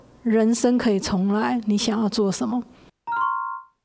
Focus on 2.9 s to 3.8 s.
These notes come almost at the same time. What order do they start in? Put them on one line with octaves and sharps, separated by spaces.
A#5 F6 C6 C#6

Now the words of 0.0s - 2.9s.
人生可以重来，你想要做什么？”